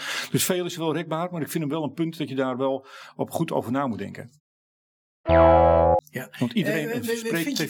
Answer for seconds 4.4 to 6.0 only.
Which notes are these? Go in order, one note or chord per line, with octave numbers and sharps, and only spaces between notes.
E2 E4 C5 F#5 G#5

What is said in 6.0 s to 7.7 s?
Ja. Want iedereen Eh, we- spreekt vind, je tv.